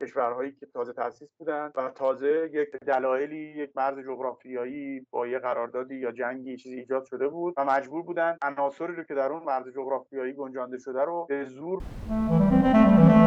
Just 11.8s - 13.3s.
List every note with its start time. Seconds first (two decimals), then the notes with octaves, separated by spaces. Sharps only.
12.05 A3
12.29 E3
12.39 G3
12.51 C4
12.62 C4
12.74 A3
12.85 G3
12.97 E3
13.08 A3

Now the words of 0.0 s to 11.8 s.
کشورهایی که تازه تاسیس بودن و تازه یک دلایلی یک مرز جغرافیایی با یه قراردادی یا جنگی چیزی ایجاد شده بود. بود و مجبور بودن عناصری رو که در اون مرز جغرافیایی گنجانده شده رو به زور